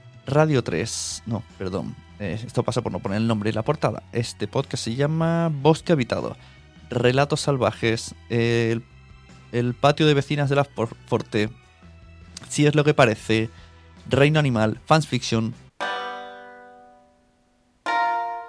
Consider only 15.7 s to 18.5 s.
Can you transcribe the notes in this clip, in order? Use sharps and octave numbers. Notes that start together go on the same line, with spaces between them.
G3 B3
F4 A#4